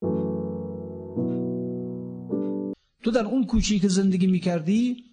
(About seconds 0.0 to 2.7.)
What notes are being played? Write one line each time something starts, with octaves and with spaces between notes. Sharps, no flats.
F#2 E3 A3
B2 F#3 B3 E4
G3 B3 D4 A4